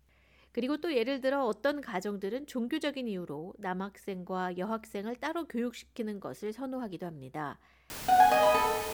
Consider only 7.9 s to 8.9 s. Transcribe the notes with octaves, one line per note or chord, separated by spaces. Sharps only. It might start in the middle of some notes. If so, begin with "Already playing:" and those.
F#5
G#5
D#5
B5
A4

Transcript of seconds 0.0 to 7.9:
그리고 또 예를 들어 어떤 가정들은 종교적인 이유로 남학생과 여학생을 따로 교육시키는 것을 선호하기도 합니다.